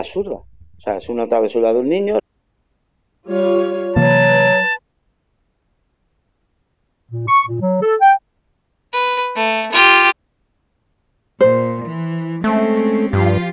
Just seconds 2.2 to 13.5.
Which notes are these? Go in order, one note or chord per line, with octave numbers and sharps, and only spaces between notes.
G3 F4 C#5
C3 E3 F#3 A#3 B4 A5
A#2
C#6
A#2
F#3
A4
G5
B4
A3
F4 G4
A#2 C5
E3
G#3 A3 C4 C#4
G2 F3 F4 G4